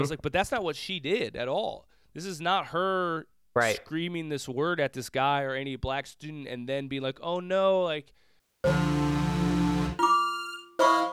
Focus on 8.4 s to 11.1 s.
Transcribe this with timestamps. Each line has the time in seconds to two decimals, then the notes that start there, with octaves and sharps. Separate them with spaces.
8.64 C2 D3 F3 C5
9.99 F4 D6 F6
10.79 E4 C5 D#5 F5 B5 C#6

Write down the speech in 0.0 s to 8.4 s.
it was like but that's not what she did at all. This is not her Right. screaming this word at this guy or any black student and then be like oh no like